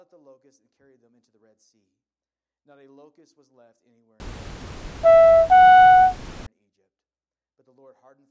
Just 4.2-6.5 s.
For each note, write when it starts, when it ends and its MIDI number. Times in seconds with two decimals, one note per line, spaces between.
5.05 5.42 76
5.51 6.09 78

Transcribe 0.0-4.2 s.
up the locusts and carried them into the Red Sea. Not a locust was left anywhere